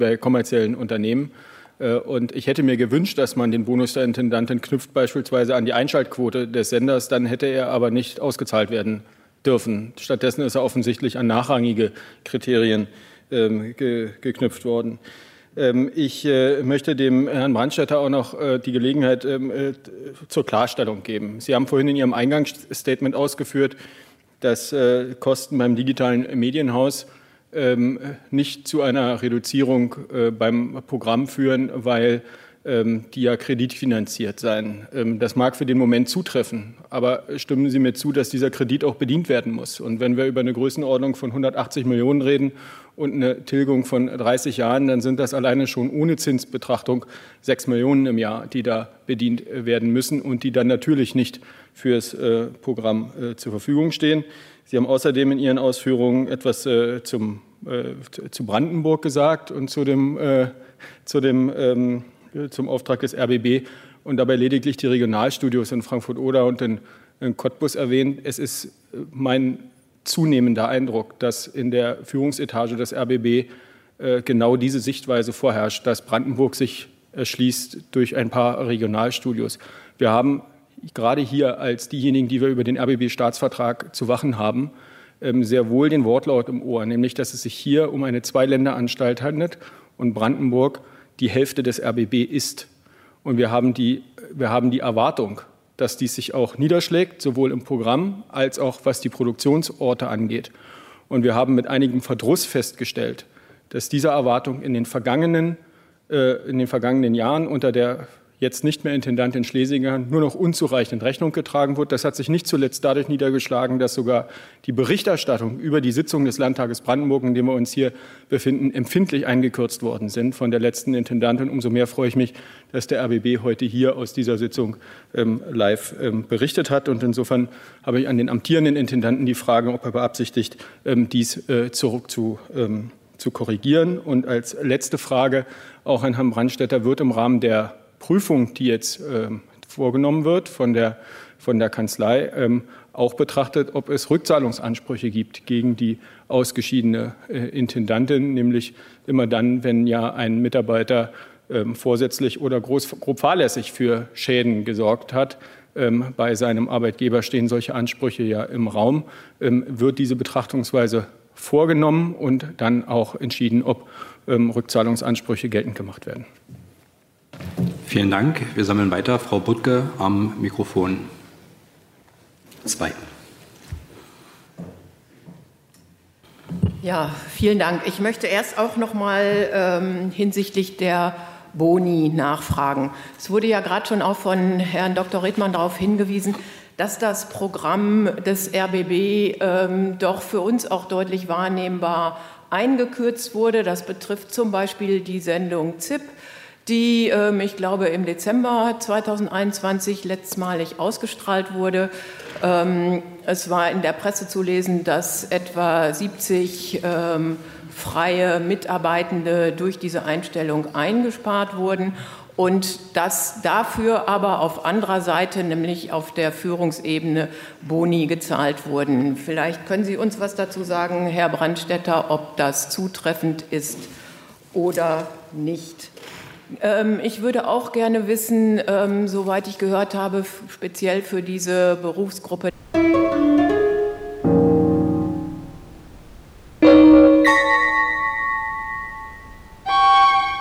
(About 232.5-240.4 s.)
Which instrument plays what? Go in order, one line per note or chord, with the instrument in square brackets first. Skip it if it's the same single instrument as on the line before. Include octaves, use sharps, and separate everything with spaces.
[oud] E4
C#5
D4
F4
G#4
[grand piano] F#2 A#2 D#3 F3 C#4
[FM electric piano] D#4 B4 C#5
A5 C#6 A#6 B6
[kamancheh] G5 C#6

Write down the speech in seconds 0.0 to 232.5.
bei kommerziellen Unternehmen. Äh, und ich hätte mir gewünscht, dass man den Bonus der Intendantin knüpft beispielsweise an die Einschaltquote des Senders, dann hätte er aber nicht ausgezahlt werden dürfen. Stattdessen ist er offensichtlich an nachrangige Kriterien ähm, geknüpft worden. Ähm, ich äh, möchte dem Herrn Brandstätter auch noch äh, die Gelegenheit ähm, äh, zur Klarstellung geben. Sie haben vorhin in Ihrem Eingangsstatement ausgeführt, dass Kosten beim digitalen Medienhaus nicht zu einer Reduzierung beim Programm führen, weil die ja kreditfinanziert sein. Ähm, das mag für den Moment zutreffen, aber stimmen Sie mir zu, dass dieser Kredit auch bedient werden muss. Und wenn wir über eine Größenordnung von 180 Millionen reden und eine Tilgung von 30 Jahren, dann sind das alleine schon ohne Zinsbetrachtung 6 Millionen im Jahr, die da bedient werden müssen und die dann natürlich nicht fürs äh, Programm äh, zur Verfügung stehen. Sie haben außerdem in Ihren Ausführungen etwas äh, zum, zu Brandenburg gesagt und zu dem, zu dem ähm, zum Auftrag des RBB und dabei lediglich die Regionalstudios in Frankfurt-Oder und in, in Cottbus erwähnt. Es ist äh, mein zunehmender Eindruck, dass in der Führungsetage des RBB äh, genau diese Sichtweise vorherrscht, dass Brandenburg sich erschließt durch ein paar Regionalstudios. Wir haben gerade hier als diejenigen, die wir über den RBB-Staatsvertrag zu wachen haben, ähm, sehr wohl den Wortlaut im Ohr, nämlich dass es sich hier um eine Zweiländeranstalt handelt und Brandenburg die Hälfte des RBB ist. Und wir haben die, wir haben die Erwartung, dass dies sich auch niederschlägt, sowohl im Programm als auch was die Produktionsorte angeht. Und wir haben mit einigem Verdruss festgestellt, dass dieser Erwartung in den vergangenen, äh, in den vergangenen Jahren unter der jetzt nicht mehr Intendantin Schlesinger, nur noch unzureichend Rechnung getragen wird. Das hat sich nicht zuletzt dadurch niedergeschlagen, dass sogar die Berichterstattung über die Sitzung des Landtages Brandenburg, in dem wir uns hier befinden, empfindlich eingekürzt worden sind von der letzten Intendantin. Umso mehr freue ich mich, dass der RBB heute hier aus dieser Sitzung ähm, live ähm, berichtet hat. Und insofern habe ich an den amtierenden Intendanten die Frage, ob er beabsichtigt, ähm, dies äh, zurück zu ähm, zu korrigieren. Und als letzte Frage auch an Herrn Brandstätter wird im Rahmen der Prüfung, die jetzt äh, vorgenommen wird von der, von der Kanzlei, ähm, auch betrachtet, ob es Rückzahlungsansprüche gibt gegen die ausgeschiedene äh, Intendantin, nämlich immer dann, wenn ja ein Mitarbeiter ähm, vorsätzlich oder groß, grob fahrlässig für Schäden gesorgt hat. Ähm, bei seinem Arbeitgeber stehen solche Ansprüche ja im Raum. Ähm, wird diese Betrachtungsweise vorgenommen und dann auch entschieden, ob ähm, Rückzahlungsansprüche geltend gemacht werden. Vielen Dank. Wir sammeln weiter. Frau Butke am Mikrofon 2. Ja, vielen Dank. Ich möchte erst auch noch mal ähm, hinsichtlich der Boni nachfragen. Es wurde ja gerade schon auch von Herrn Dr. Redmann darauf hingewiesen, dass das Programm des RBB ähm, doch für uns auch deutlich wahrnehmbar eingekürzt wurde. Das betrifft zum Beispiel die Sendung ZIP die, ähm, ich glaube, im Dezember 2021 letztmalig ausgestrahlt wurde. Ähm, es war in der Presse zu lesen, dass etwa 70 ähm, freie Mitarbeitende durch diese Einstellung eingespart wurden und dass dafür aber auf anderer Seite, nämlich auf der Führungsebene, Boni gezahlt wurden. Vielleicht können Sie uns was dazu sagen, Herr Brandstetter, ob das zutreffend ist oder nicht. Ähm, ich würde auch gerne wissen, ähm, soweit ich gehört habe, speziell für diese Berufsgruppe